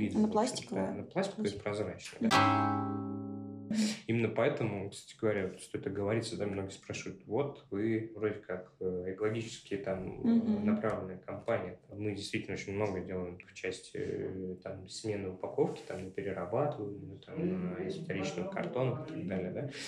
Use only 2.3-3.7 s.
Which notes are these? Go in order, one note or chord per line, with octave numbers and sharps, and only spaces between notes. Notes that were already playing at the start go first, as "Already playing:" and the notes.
G#2 C#4 E4 G4